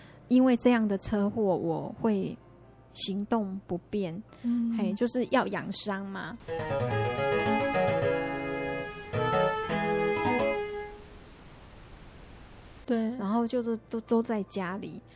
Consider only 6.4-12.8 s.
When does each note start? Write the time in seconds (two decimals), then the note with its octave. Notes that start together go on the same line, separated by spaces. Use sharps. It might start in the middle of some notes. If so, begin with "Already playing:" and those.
6.48 E3
6.59 D#3
6.70 C#3
6.80 B2
6.90 A2 G#4
7.04 B2
7.18 C#3
7.32 E3 G#3
7.39 D#4
7.46 A3 C#4
7.60 C#4 E4
7.74 D#3 F#3
7.87 C#3 E3
8.02 C#3 E3 G#4
9.13 B2 D#3 A4
9.32 D#3 F#3
9.69 E3 G#3 G#4
10.16 E4
10.25 B3 D#4
10.39 C#4 E4